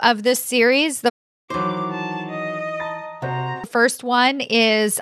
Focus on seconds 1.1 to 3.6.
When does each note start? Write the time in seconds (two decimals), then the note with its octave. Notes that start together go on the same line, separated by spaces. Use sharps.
1.50 D#3 E3 F#3 C5 D6
1.90 A5
2.29 D#5
2.80 A5 A#5 A6
3.22 C3 F#4 C5 A#5